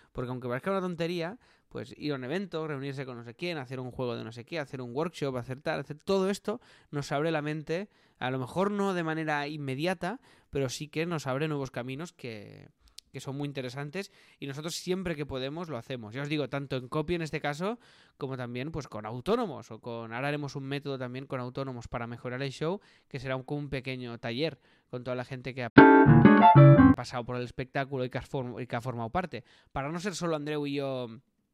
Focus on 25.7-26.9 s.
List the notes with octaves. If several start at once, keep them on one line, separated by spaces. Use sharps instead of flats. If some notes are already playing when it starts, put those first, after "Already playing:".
C#4 D#4 E4 G4 A4
D2 A#2 E3
G#3 A3 D4 F#4 G#4 C#5
C#5 E5 F5 A5
C#3 E4 D5
E2 G#2 C4 C#4